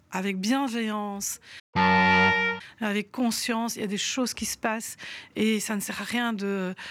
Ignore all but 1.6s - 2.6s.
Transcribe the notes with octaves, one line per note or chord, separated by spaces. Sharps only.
F#2 A#4 A5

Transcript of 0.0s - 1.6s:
avec bienveillance,